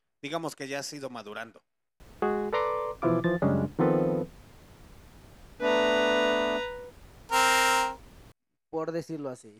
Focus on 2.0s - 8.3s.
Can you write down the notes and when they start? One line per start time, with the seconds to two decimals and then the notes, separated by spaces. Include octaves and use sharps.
2.22 G#3 F#4 G#4
2.53 A4 B4 D5 A#5 C6 D6
3.02 B2 E3 F3 E4 F4 D6
3.24 E3 F3 A6
3.42 F#2 C#3 G3 G#3 C#4 D4
3.79 D#3 F3 B3 C4 A4 B4
5.61 A3 B3 D4 B4 A#5
7.32 C4 A#4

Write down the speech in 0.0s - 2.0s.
Digamos que ya has ido madurando.